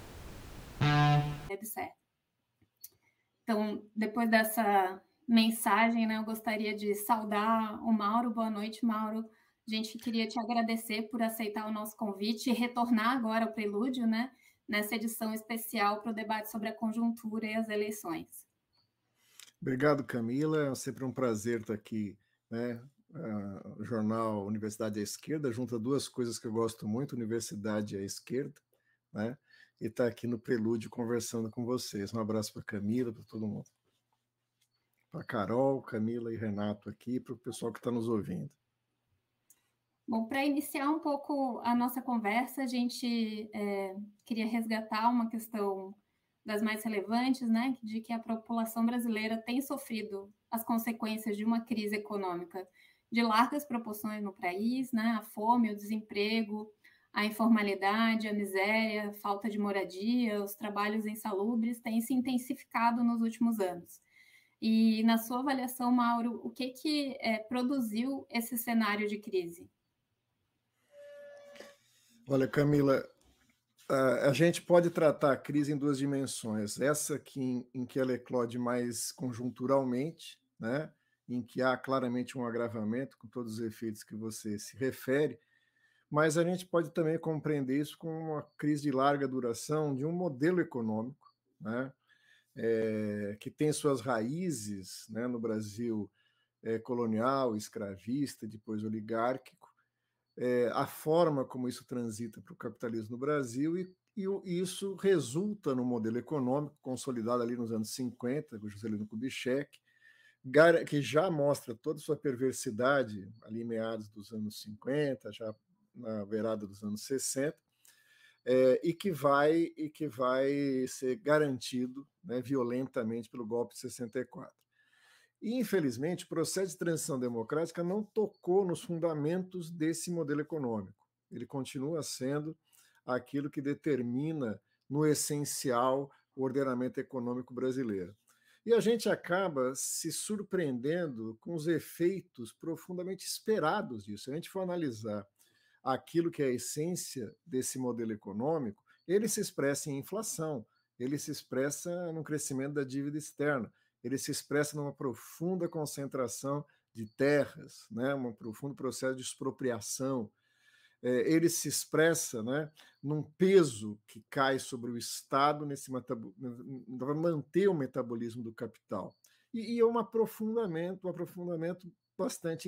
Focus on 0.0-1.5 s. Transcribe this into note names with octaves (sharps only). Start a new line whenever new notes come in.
D3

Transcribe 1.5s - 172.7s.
EBSER. Então, depois dessa mensagem, né, eu gostaria de saudar o Mauro. Boa noite, Mauro. A gente queria te agradecer por aceitar o nosso convite e retornar agora ao Prelúdio, né, nessa edição especial para o debate sobre a conjuntura e as eleições. Obrigado, Camila. É sempre um prazer estar aqui, né? Uh, jornal Universidade à Esquerda junta duas coisas que eu gosto muito, Universidade à Esquerda, né? E estar tá aqui no Prelúdio conversando com vocês. Um abraço para Camila, para todo mundo. Para Carol, Camila e Renato aqui, para o pessoal que está nos ouvindo. Bom, para iniciar um pouco a nossa conversa, a gente é, queria resgatar uma questão das mais relevantes, né, de que a população brasileira tem sofrido as consequências de uma crise econômica de largas proporções no país, né, a fome, o desemprego, a informalidade, a miséria, a falta de moradia, os trabalhos insalubres têm se intensificado nos últimos anos. E na sua avaliação, Mauro, o que que é, produziu esse cenário de crise? Olha, Camila, a gente pode tratar a crise em duas dimensões. Essa que, em, em que ela eclode mais conjunturalmente, né? em que há claramente um agravamento com todos os efeitos que você se refere, mas a gente pode também compreender isso como uma crise de larga duração de um modelo econômico, né? é, que tem suas raízes né, no Brasil é, colonial, escravista, depois oligárquico, é, a forma como isso transita para o capitalismo no Brasil e, e, isso resulta no modelo econômico consolidado ali nos anos 50, com Juscelino Kubitschek, que já mostra toda a sua perversidade ali em meados dos anos 50, já na virada dos anos 60, é, e que vai e que vai ser garantido né, violentamente pelo golpe de 64. E, infelizmente, o processo de transição democrática não tocou nos fundamentos desse modelo econômico. Ele continua sendo aquilo que determina, no essencial, o ordenamento econômico brasileiro. E a gente acaba se surpreendendo com os efeitos profundamente esperados disso. Se a gente for analisar aquilo que é a essência desse modelo econômico, ele se expressa em inflação, ele se expressa no crescimento da dívida externa, ele se expressa numa profunda concentração de terras, né, um profundo processo de expropriação. É, ele se expressa né, num peso que cai sobre o Estado nesse para manter o metabolismo do capital. E, e é um aprofundamento, um aprofundamento bastante